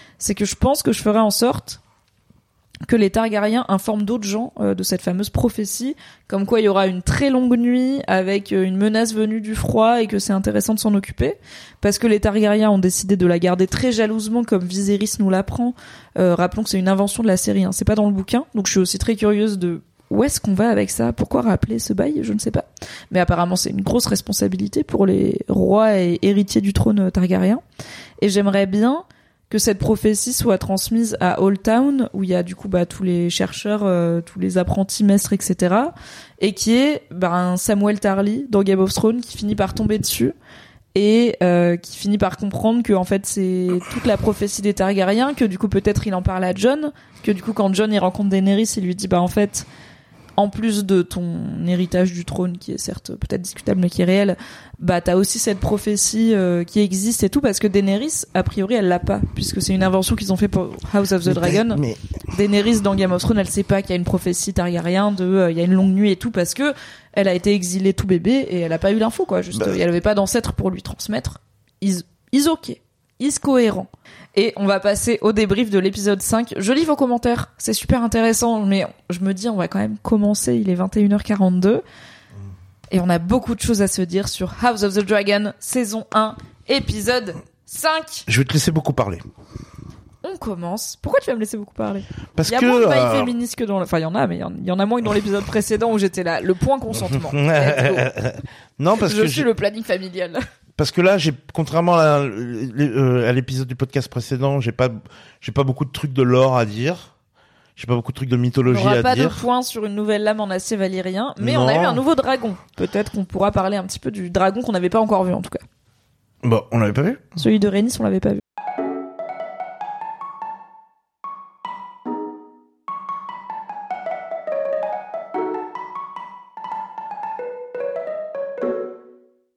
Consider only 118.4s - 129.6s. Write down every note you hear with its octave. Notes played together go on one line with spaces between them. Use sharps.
G#5
F#5
C#4 F#4 A4 E5
E5
F#5
E5
F#5
G#5
A5
C#6
A5
C#6
B5
B3 D#4 G#4
C#6
C#6
B5
A5
G#5
F#5
E5
F#5
E5
D#5
C#5
C#5
D#5
G#5
F#5
E5
D#4 F#4 A4 F#5
A5
B5
C#6
B5
A5
B5
A5
A5
G#5
A5
B4
B4
C#5
E5
D#5
C#5
B4
B3 F#4 A4 C#5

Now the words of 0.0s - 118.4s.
C'est que je pense que je ferais en sorte que les Targaryens informent d'autres gens euh, de cette fameuse prophétie, comme quoi il y aura une très longue nuit avec euh, une menace venue du froid et que c'est intéressant de s'en occuper, parce que les Targaryens ont décidé de la garder très jalousement, comme Viserys nous l'apprend. Euh, rappelons que c'est une invention de la série, hein, c'est pas dans le bouquin, donc je suis aussi très curieuse de où est-ce qu'on va avec ça? Pourquoi rappeler ce bail? Je ne sais pas. Mais apparemment, c'est une grosse responsabilité pour les rois et héritiers du trône Targaryen. Et j'aimerais bien que cette prophétie soit transmise à Old Town, où il y a du coup bah, tous les chercheurs, euh, tous les apprentis maîtres, etc. Et qui est bah, un Samuel Tarly dans Game of Thrones qui finit par tomber dessus et euh, qui finit par comprendre que en fait c'est toute la prophétie des Targaryens, que du coup peut-être il en parle à John, que du coup quand John il rencontre Daenerys, il lui dit bah en fait en plus de ton héritage du trône qui est certes peut-être discutable mais qui est réel, bah t'as aussi cette prophétie euh, qui existe et tout parce que Daenerys a priori elle l'a pas puisque c'est une invention qu'ils ont fait pour House of the Dragon. Mais Daenerys dans Game of Thrones elle sait pas qu'il y a une prophétie Targaryen de euh, il y a une longue nuit et tout parce que elle a été exilée tout bébé et elle a pas eu l'info quoi juste Bah. elle avait pas d'ancêtre pour lui transmettre. Is is ok, is cohérent. Et on va passer au débrief de l'épisode 5. Je lis vos commentaires, c'est super intéressant, mais je me dis on va quand même commencer, il est 21h42. Et on a beaucoup de choses à se dire sur House of the Dragon, saison 1, épisode 5. je vais te laisser beaucoup parler. On commence. Pourquoi tu vas me laisser beaucoup parler? Parce Il y a que moins de euh, féministes que dans le... Enfin, il y en a, mais il y en- il y en a moins que dans l'épisode précédent où j'étais là. Le point consentement. Non parce je que suis j'ai- le planning familial. parce que là j'ai contrairement à, euh, à l'épisode du podcast précédent, j'ai pas j'ai pas beaucoup de trucs de lore à dire. J'ai pas beaucoup de trucs de On mythologie à pas de dire. point sur une nouvelle lame en acier valyrien, mais on a eu un nouveau dragon. Peut-être qu'on pourra parler un petit peu du dragon qu'on n'avait pas encore vu en tout cas. Bon, on l'avait pas vu? Celui de Rhaenys, on l'avait pas vu.